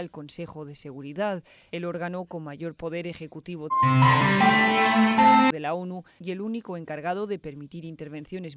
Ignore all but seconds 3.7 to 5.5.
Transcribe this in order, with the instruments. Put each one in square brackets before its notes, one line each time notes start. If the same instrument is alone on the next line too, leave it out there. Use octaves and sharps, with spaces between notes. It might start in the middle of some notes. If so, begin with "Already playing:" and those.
Already playing: [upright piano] C6
[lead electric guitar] C3
[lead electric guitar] D3 [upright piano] B5
[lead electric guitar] G3
[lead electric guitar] A3 [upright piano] G5
[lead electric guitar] C4 [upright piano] A5